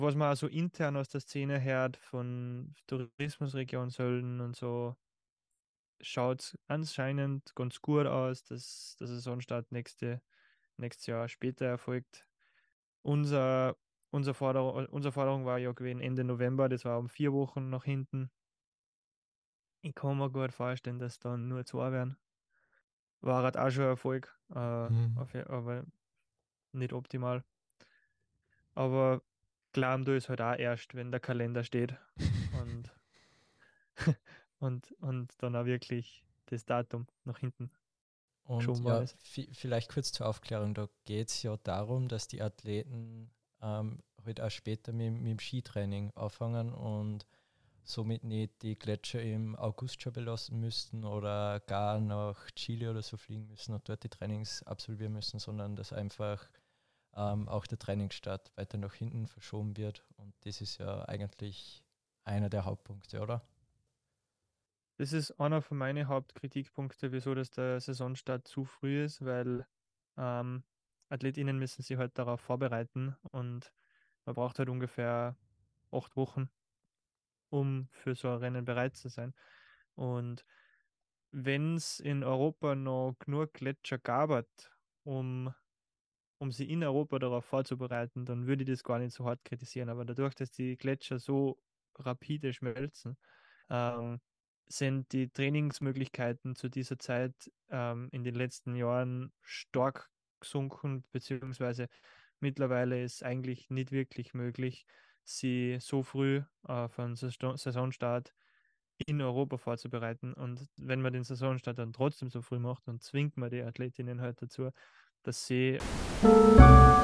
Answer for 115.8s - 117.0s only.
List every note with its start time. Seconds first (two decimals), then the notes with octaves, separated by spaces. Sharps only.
116.23 G#3 A#3 A4
116.58 C2 C#5 F#5 D6